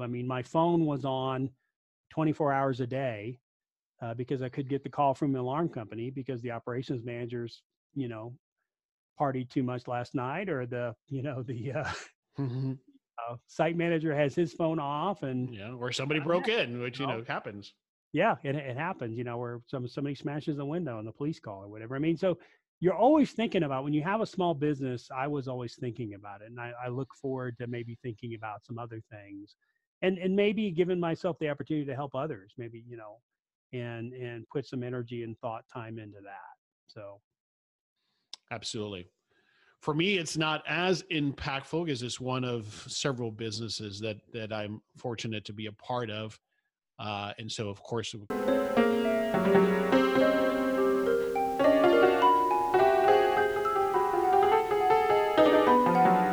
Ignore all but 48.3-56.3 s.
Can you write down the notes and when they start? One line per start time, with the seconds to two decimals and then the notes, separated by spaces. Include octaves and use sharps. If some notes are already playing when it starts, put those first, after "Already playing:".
Already playing: G#3 A3 B3 C4
48.48 C4 C#5
48.77 A#3 G#4
49.05 E5
49.34 F#3 C#5
49.45 G3
49.55 F#3
49.63 G#4
49.92 C4 G4
50.15 C4
50.21 C#4 D#5
50.50 C5
50.78 G4
51.07 A#4
51.36 G5
51.59 C#4
51.64 D4 D#5
51.84 F4
51.93 A#4
52.03 F#4
52.22 B5
52.51 G#5
52.74 F#4
52.79 G4 E5
53.04 G4
53.08 G#4 C5
53.37 G#4 G6
53.56 G#4
53.65 E6
53.76 G4
53.94 F#4 B5
54.13 F4
54.23 F#5
54.33 G4
54.43 G#4
54.52 A4 A5
54.71 G#4
54.81 F#5
54.90 A4
55.10 G#4 D#5
55.38 D#4 B4
55.46 D4
55.53 D#4
55.67 B3 B5
55.86 F3
55.95 F#5
56.05 F#3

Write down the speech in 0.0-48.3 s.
I mean, my phone was on 24 hours a day uh, because I could get the call from the alarm company because the operations managers, you know, partied too much last night, or the you know the uh, mm-hmm uh, site manager has his phone off and yeah or somebody broke in which you know happens. Yeah it, it happens you know where some somebody smashes the window and the police call or whatever. I mean so you're always thinking about when you have a small business i was always thinking about it and i, I look forward to maybe thinking about some other things. And and maybe giving myself the opportunity to help others maybe you know and and put some energy and thought time into that so. Absolutely for me, it's not as impactful because it's one of several businesses that that I'm fortunate to be a part of. Uh, and so, of course, we'll